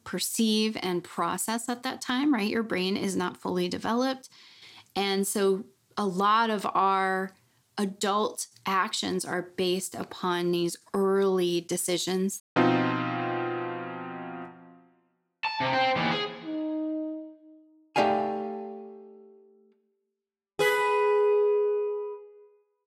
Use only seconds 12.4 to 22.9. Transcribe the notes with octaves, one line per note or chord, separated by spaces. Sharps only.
B2 F3 C4 D#4 F4
A5
C3
C5 G5
D#2 E3
G#4
D#4
A3 D#4 G4 D5 F5 G#5
G#4 B4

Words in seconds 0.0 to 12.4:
perceive and process at that time, right? Your brain is not fully developed. And so a lot of our adult actions are based upon these early decisions